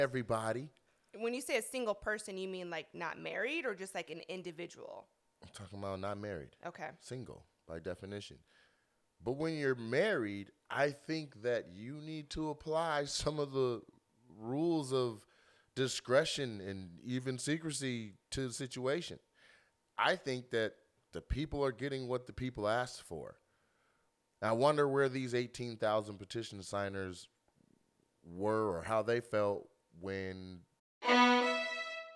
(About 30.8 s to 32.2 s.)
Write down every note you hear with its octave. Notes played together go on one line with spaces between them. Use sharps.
B3
E5